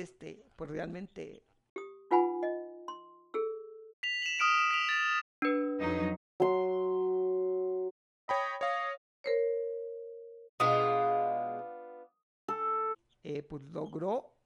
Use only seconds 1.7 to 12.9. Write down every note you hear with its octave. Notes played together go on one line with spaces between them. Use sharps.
G4 D#6
D#4 F4 B4 F#5 G#5 B5
D#5
C6
G#4 A4 E6
B6 F7
E7 F#7
D#6 F6 D7 E7
E7
B6 D7 F7
A6
D4 B4
F2 F#3 D#4
F#3 C6
C#5 D#5 G5 B5
C#5 D#5 F5
A#4 C5 C#5
B2 G#3 B3 D4 F4 D#6
A4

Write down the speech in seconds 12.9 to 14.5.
eh, pues logró,